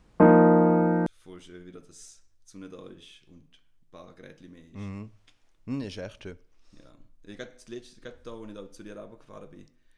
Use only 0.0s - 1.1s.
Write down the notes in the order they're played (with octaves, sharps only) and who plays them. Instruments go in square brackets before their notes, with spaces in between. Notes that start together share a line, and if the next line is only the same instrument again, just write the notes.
[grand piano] F3 A#3 D#4